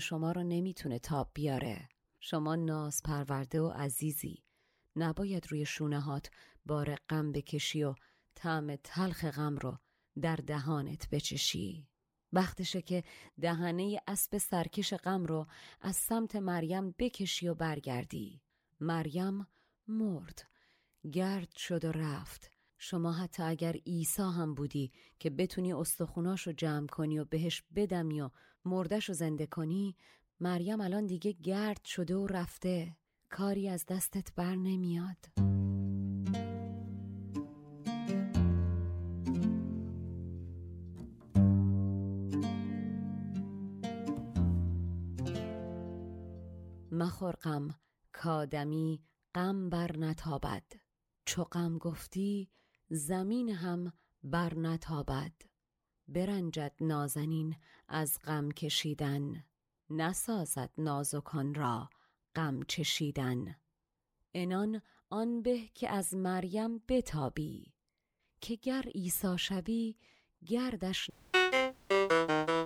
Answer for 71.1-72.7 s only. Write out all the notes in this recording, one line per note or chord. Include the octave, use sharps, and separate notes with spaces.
F#4
C4
G3
E3
D#3
E3